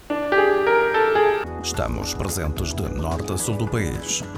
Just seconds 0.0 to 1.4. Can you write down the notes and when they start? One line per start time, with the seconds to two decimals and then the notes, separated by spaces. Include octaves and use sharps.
0.10 D4
0.32 G4
0.38 G#4
0.67 A#4
0.94 A4
1.15 G#4